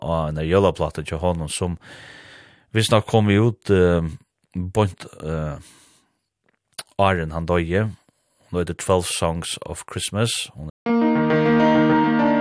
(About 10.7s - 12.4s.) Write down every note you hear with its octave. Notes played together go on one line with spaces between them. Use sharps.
A#3
D#4
D#3
D#3
A#3
D#4
D#3
D#3
A#3
D4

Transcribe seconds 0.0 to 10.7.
av en jølaplate til honom som visst nok kom vi ut uh, bort uh, Aren han døye. Nå er det 12 Songs of Christmas. Hun